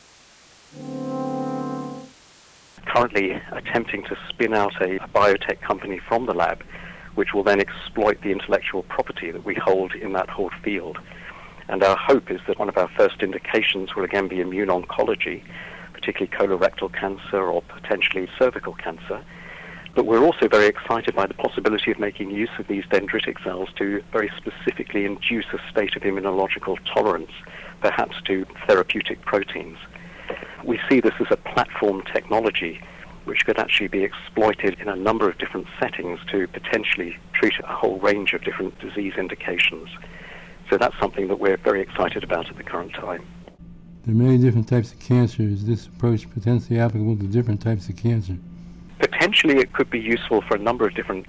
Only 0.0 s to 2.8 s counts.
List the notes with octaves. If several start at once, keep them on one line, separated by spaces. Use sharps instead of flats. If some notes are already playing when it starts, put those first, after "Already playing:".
D3 F#3 A3 B3 C4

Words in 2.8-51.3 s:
currently attempting to spin out a, a biotech company from the lab, which will then exploit the intellectual property that we hold in that whole field. And our hope is that one of our first indications will again be immune oncology, particularly colorectal cancer or potentially cervical cancer. But we're also very excited by the possibility of making use of these dendritic cells to very specifically induce a state of immunological tolerance, perhaps to therapeutic proteins. We see this as a platform technology which could actually be exploited in a number of different settings to potentially treat a whole range of different disease indications. So that's something that we're very excited about at the current time. There are many different types of cancer. Is this approach potentially applicable to different types of cancer? Potentially, it could be useful for a number of different